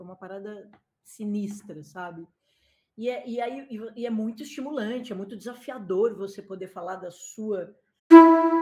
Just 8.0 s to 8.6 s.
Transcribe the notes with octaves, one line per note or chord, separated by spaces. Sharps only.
E4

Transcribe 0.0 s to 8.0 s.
uma parada sinistra, sabe? E é, e, aí, e é muito estimulante, é muito desafiador você poder falar da sua